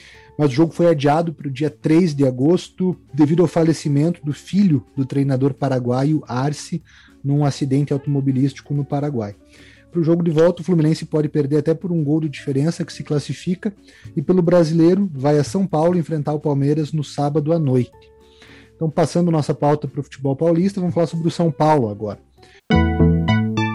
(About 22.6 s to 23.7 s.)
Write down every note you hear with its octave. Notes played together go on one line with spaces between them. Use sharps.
E2 E3 A3 F#5 B5
E2 E3 A3
A2 A3 F#5 B5
A2 A5 D6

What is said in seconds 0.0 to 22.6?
Mas o jogo foi adiado para o dia 3 de agosto devido ao falecimento do filho do treinador paraguaio Arce, num acidente automobilístico no Paraguai. Para o jogo de volta, o Fluminense pode perder até por um gol de diferença que se classifica, e pelo brasileiro, vai a São Paulo enfrentar o Palmeiras no sábado à noite. Então, passando nossa pauta para o futebol paulista, vamos falar sobre o São Paulo agora.